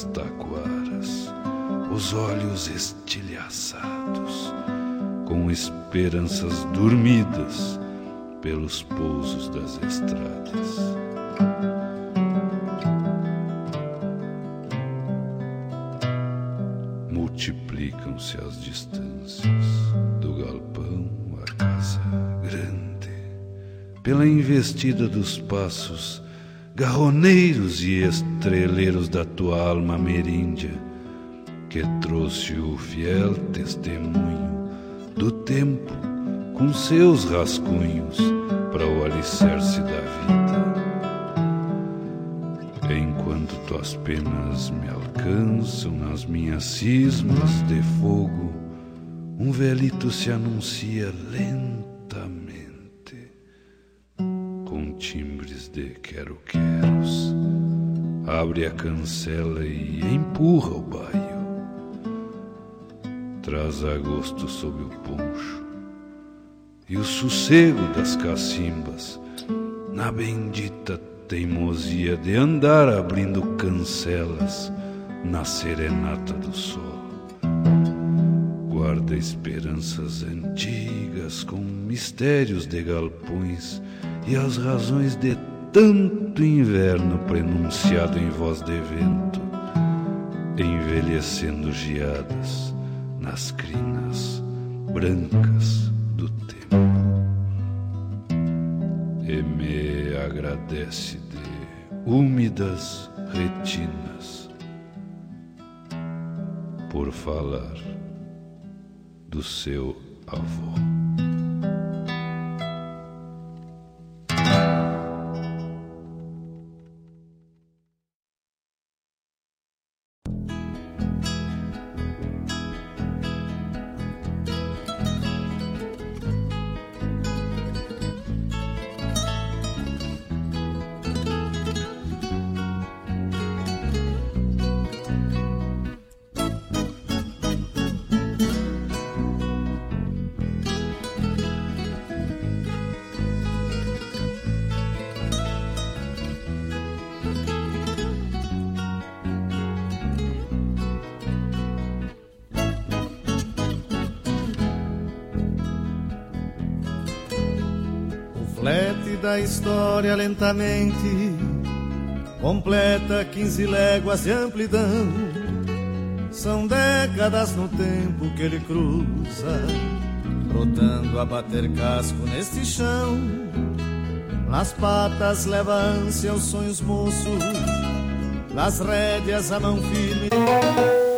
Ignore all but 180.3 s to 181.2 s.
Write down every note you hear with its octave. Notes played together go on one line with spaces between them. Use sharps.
A#3
B3
D#4
B3